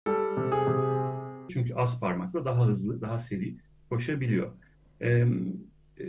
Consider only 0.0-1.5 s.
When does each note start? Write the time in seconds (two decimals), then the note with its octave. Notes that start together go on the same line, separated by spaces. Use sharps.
0.06 G3 A4
0.37 C3
0.52 G#4
0.67 C3